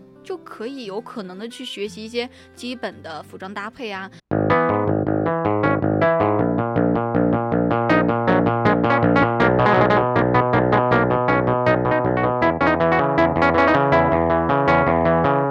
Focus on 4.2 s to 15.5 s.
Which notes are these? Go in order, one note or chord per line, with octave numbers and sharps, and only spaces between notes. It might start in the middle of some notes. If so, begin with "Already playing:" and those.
G#1
E3 B3
G#2
G#1
G#1
E3
G#2
G#1 C#4
G#1
E3 E4
G#2
A#1
A#2
A#1
A#2
A#1
A#2
A#1
A#2
A#1 D#4
A#2
A#1 F#3
A#2
A#1 G#3
A#2
C#4
A#1
C#4
A#2
B1 A#3
B2
G#3
F#3
B1 G#3
G#3
B2
B1 A#3
B2 B3
B1 A#3
B2 G#3
B1 A#3
B2
B1 C#4
B2
B1 D#4
B2
D#4
B1
F#4
B2
E2 E4
E2 C#4
D#4
E3
F#4
C#3
E2 E4
E2
C#4
E3 C#4
D#4
C#3
E2 E4
E2
E3
C#3
E2 C#4
E2
E3
C#3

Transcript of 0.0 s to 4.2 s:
就可以有可能的去学习一些基本的服装搭配啊。